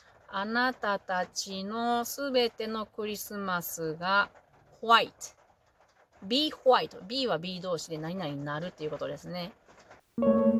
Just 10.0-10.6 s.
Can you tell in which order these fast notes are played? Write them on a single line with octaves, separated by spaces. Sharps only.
A#3 C#5 A3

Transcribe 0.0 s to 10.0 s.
あなたたちのすべてのクリスマスが white。be white。be は be 動詞で何々になるっていうことですね。